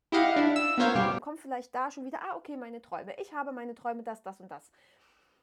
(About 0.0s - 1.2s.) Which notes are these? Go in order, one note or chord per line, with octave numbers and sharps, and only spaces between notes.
E4 G4 D#5 F5 F#5
D4 E4
E6
B3 F4 A#4 C5 C#5 F5
B2 G3 G4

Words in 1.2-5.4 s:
kommt vielleicht da schon wieder, ah, okay, meine Träume. Ich habe meine Träume, das, das und das.